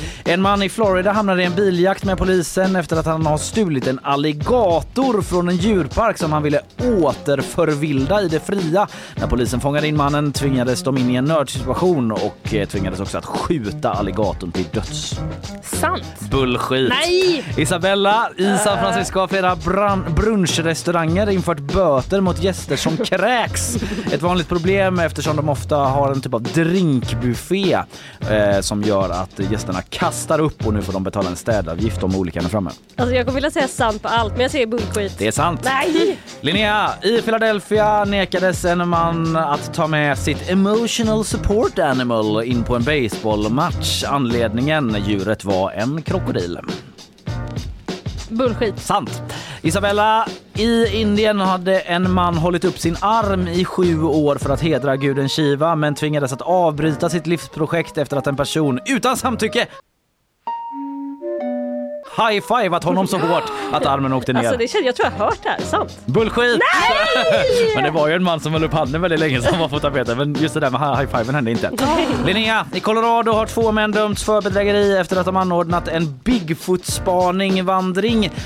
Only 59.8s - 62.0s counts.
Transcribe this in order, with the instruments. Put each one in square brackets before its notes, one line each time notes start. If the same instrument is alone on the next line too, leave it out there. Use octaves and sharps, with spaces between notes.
[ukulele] A#5
[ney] C#4
[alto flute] F4 [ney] D5
[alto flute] B3 [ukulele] F#5